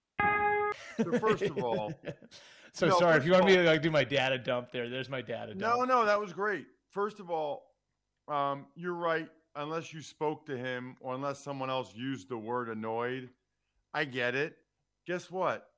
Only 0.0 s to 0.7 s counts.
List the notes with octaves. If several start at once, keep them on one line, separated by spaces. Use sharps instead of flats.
G#4